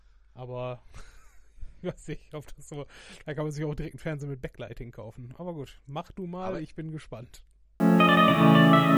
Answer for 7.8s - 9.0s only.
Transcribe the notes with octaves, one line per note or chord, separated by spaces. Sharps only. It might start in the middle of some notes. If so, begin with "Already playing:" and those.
Already playing: F3 A3 C#4
D#5
D5
D#5
C#3 E3 A3 C#4 D5
D5
E5
D#5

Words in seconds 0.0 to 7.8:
Aber ich weiß nicht, ob das so. Da kann man sich auch direkt einen Fernseher mit Backlighting kaufen. Aber gut, mach du mal, Aber ich bin gespannt.